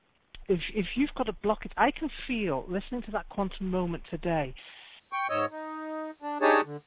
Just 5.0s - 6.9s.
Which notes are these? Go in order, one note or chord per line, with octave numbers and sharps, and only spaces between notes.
G5 C#6
G#2 C#5 D#5 E6
D#4
D4
D4 D#4 G4 G#4 C#5 A5
D3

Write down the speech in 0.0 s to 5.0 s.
if if you've got a blockage, I can feel listening to that quantum moment today